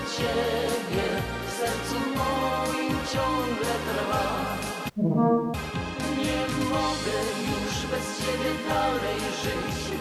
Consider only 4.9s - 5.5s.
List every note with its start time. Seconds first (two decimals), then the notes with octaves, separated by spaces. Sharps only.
4.96 G#3
5.03 E3
5.09 D#3
5.15 A#3